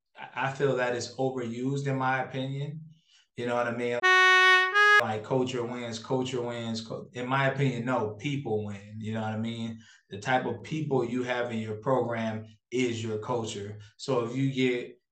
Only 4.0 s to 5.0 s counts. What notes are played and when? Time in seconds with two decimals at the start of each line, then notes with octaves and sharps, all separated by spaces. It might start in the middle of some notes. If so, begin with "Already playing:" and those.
4.04 F#4
4.74 G#4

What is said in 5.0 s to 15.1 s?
Like culture wins, culture wins. In my opinion, no, people win. You know what I mean? The type of people you have in your program is your culture. So if you get